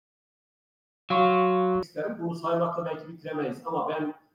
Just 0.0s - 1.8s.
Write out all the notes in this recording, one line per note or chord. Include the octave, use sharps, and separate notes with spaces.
F#3 F5 C6 C#6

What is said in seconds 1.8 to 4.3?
isterim. Bunu saymakla belki bitiremeyiz ama ben